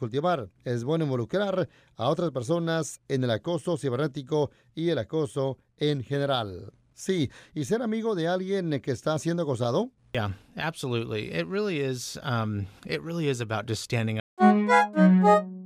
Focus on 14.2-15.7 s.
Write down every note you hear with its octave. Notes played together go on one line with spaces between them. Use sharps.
G#3 F#4
B4 F5 G#5
F#3 D#4
G#4 D#5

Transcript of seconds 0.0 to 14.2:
cultivar. Es bueno involucrar a otras personas en el acoso cibernético y el acoso en general. Sí, y ser amigo de alguien que está siendo acosado. Yeah, absolutely. It really is. Um, it really is about just standing